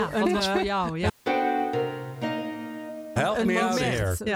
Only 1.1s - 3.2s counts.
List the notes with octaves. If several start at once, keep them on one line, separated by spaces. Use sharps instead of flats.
B3 D4 F#4 A4 C5 G5
C3 A#4
A#3 D#4 D#5 F5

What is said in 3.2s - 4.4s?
Help een me out moment. here. Ja.